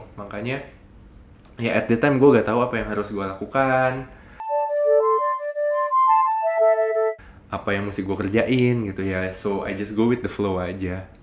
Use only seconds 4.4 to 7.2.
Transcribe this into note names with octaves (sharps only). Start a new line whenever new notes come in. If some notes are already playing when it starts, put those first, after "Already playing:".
Already playing: A5
D5
D5
A4
C6
D5
D5
D5
C6
C6
A5
A5
E5
A4
E5
A4